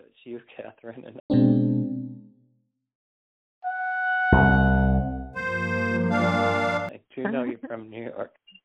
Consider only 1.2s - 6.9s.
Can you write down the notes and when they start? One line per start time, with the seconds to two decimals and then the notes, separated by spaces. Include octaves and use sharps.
1.30 B2 G#3 C4 D4
3.65 F#5
4.32 C2
5.35 G2 F3 A#3 C5
6.10 A#2 D4 F5